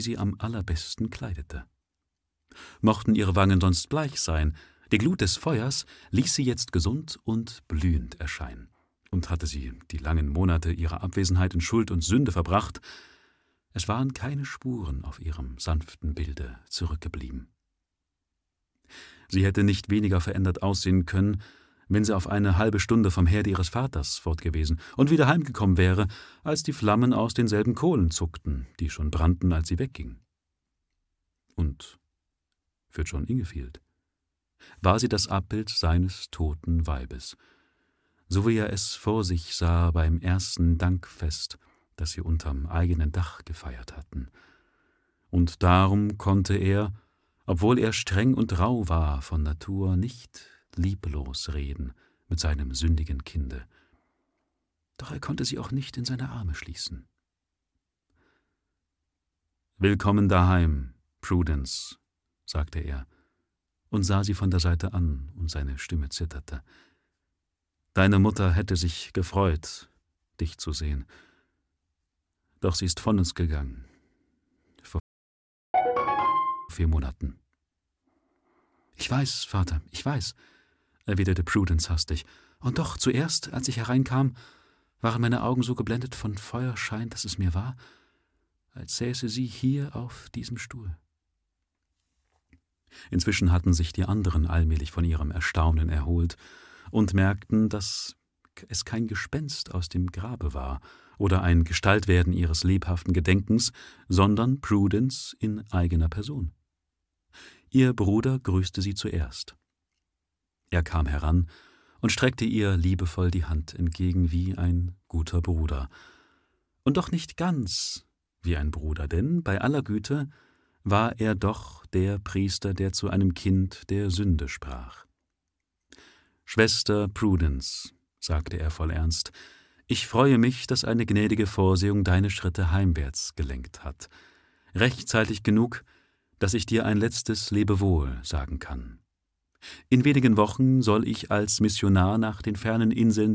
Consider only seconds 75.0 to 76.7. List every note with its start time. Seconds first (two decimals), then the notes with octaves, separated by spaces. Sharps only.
75.74 F#5
75.85 B4
75.96 C#6
76.08 G#5
76.19 C6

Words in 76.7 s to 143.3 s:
vier Monaten. Ich weiß, Vater, ich weiß, erwiderte Prudence hastig. Und doch zuerst, als ich hereinkam, waren meine Augen so geblendet von Feuerschein, dass es mir war, als säße sie hier auf diesem Stuhl. Inzwischen hatten sich die anderen allmählich von ihrem Erstaunen erholt und merkten, dass es kein Gespenst aus dem Grabe war oder ein Gestaltwerden ihres lebhaften Gedenkens, sondern Prudence in eigener Person. Ihr Bruder grüßte sie zuerst. Er kam heran und streckte ihr liebevoll die Hand entgegen wie ein guter Bruder. Und doch nicht ganz wie ein Bruder, denn bei aller Güte war er doch der Priester, der zu einem Kind der Sünde sprach. Schwester Prudence, sagte er voll Ernst, ich freue mich, dass eine gnädige Vorsehung deine Schritte heimwärts gelenkt hat. Rechtzeitig genug, dass ich dir ein letztes Lebewohl sagen kann. In wenigen Wochen soll ich als Missionar nach den fernen Inseln